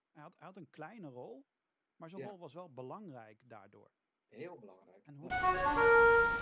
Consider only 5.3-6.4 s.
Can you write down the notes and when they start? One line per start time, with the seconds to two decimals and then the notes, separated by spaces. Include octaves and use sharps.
5.31 F#5
5.43 F#4
5.54 C#5
5.65 D4
5.76 A#4